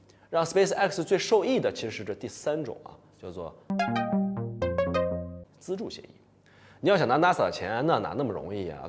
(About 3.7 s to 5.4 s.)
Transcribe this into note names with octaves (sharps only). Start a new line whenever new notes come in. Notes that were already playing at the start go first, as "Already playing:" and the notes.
Already playing: G3
F5 G#5
A#2
D#5 G5
G3
A#2
F2 C5
C#5
F2
C5 D#5
F2